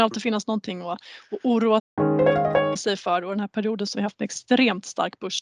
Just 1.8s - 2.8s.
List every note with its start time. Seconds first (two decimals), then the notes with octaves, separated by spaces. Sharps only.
1.98 D#3 G#3 C#4
2.19 C5
2.26 C#5
2.35 F5
2.45 D#5
2.55 C#5